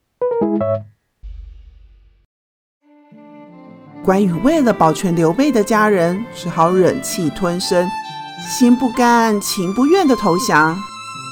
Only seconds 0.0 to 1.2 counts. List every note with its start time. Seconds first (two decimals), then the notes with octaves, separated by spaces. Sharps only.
0.22 B4
0.31 A#4
0.41 G#3 E4 G#4
0.61 G#2 C#5 E5